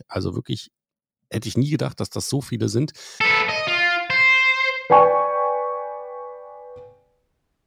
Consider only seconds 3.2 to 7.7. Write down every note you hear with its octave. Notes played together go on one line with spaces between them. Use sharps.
B3 A4
D#5
F4
C5
B4 D5 G5 G#5 C#6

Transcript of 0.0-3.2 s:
Also wirklich hätte ich nie gedacht, dass das so viele sind.